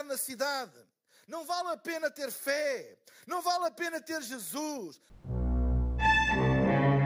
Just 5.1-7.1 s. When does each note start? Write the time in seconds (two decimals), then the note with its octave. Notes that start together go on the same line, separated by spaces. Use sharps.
5.25 B1
6.02 A5
6.36 C2
6.65 C#3